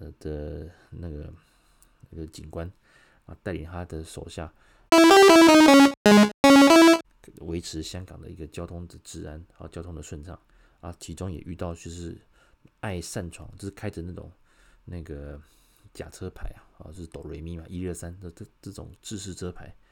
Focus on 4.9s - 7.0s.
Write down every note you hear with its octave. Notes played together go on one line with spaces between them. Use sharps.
E4
G4
E4
D#4
C#4
G#3
C#4
E4